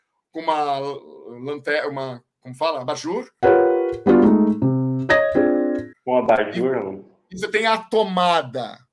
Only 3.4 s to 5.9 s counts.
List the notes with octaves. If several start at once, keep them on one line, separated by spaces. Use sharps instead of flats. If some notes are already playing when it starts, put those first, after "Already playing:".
F4 G4 A#4 B4 C#5 F#5
G3 B3 D4 F4 F#4
G#3 A3 D#4
C3
C#5 D#5 D#6 G#6 A#6
C4 D4 F4 G#4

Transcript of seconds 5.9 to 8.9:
Um abajur. E, e você tem a tomada.